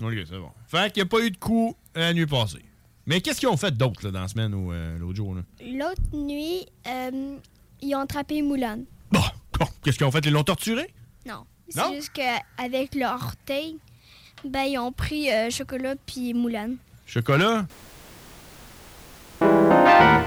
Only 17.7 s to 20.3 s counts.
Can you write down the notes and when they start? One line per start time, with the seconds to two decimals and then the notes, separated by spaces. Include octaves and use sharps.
19.41 E3 G3 G#3
19.70 C4 D4 D#4 F4
19.85 D#4 F4 G4 F5 A5 D6
19.99 D#2 A2 A#4 F#5 B5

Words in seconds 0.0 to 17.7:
OK, c'est bon. Fait qu'il n'y a pas eu de coup la nuit passée. Mais qu'est-ce qu'ils ont fait d'autre là, dans la semaine ou euh, l'autre jour? Là? L'autre nuit, euh, ils ont attrapé Moulane. Bon, Bon, qu'est-ce qu'ils ont fait? Ils l'ont torturé? Non. Non? C'est juste qu'avec leur orteil, ben, ils ont pris euh, chocolat puis moulane. Chocolat?